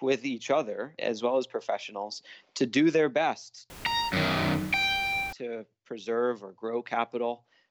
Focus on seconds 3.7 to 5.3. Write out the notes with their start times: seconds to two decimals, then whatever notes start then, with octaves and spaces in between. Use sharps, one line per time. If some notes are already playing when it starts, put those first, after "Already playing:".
3.86 A#5
4.13 F#2 D#3
4.74 G5